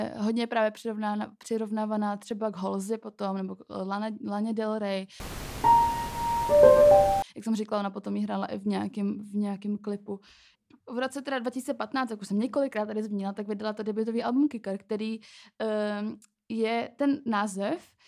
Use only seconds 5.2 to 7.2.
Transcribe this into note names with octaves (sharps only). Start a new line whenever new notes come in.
A#5
D5
C5
D5
G5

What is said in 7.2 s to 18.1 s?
Jak jsem říkala, ona potom ji hrála i v nějakém, v nějakém klipu. V roce teda 2015, jak už jsem několikrát tady zmínila, tak vydala to debutový album Kicker, který um, je ten název,